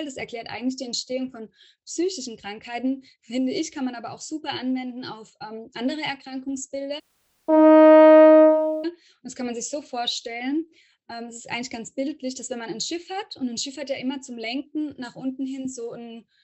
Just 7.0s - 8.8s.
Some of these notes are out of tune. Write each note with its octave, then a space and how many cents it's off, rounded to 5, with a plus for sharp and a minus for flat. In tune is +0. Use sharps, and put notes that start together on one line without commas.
D#4 +5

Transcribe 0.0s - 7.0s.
Das erklärt eigentlich die Entstehung von psychischen Krankheiten. Finde ich, kann man aber auch super anwenden auf ähm, andere Erkrankungsbilder.